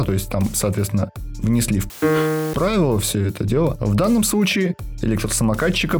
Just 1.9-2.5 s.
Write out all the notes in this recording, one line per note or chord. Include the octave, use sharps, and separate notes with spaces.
D#3